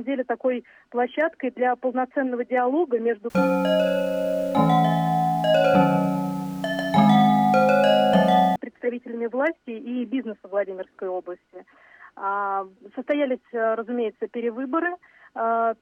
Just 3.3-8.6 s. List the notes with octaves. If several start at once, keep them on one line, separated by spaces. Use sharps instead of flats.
F#3 C#4 C5
D#5
C#5
E3 A3 C#4 G#5
F#5
E5
D#5
C#5
C5
D#3 F#3 C#4
E5
E5
D#3 G#3 C4 G#5
F#5
C5
C#5
D#5
F#3 C4 E5
F#5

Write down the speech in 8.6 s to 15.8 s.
представителями власти и бизнеса Владимирской области. А, состоялись, э, разумеется, перевыборы. А,